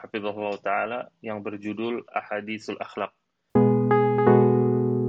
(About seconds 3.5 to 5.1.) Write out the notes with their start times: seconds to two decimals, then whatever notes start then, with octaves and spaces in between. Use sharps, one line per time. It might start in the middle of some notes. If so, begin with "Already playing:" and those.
3.55 B2 G#3 B3 G#4
3.91 G#4
4.18 G#4
4.26 B2 G#3 B3 F#4 A4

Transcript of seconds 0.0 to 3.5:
Hafizullah Ta'ala yang berjudul Ahadithul Akhlaq.